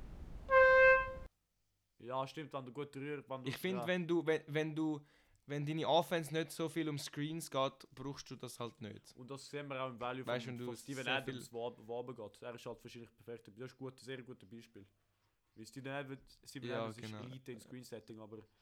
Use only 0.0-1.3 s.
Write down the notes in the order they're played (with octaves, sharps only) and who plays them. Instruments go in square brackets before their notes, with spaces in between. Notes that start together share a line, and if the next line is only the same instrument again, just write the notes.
[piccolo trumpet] C5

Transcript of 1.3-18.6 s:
Ja, stimmt, wenn du gut rührst, wenn du... Ich finde, ja. wenn du, wenn, wenn du, wenn deine Offense nicht so viel um Screens geht, brauchst du das halt nicht. Und das sehen wir auch im Value Weißt, von, von Steven so Adams, wo, runtergeht. Er ist halt wahrscheinlich perfekt. Das ist ein gut, sehr gutes Beispiel. Weil Steven Adams, Steven Ja, Adams genau. ist Elite in Screen-Setting, aber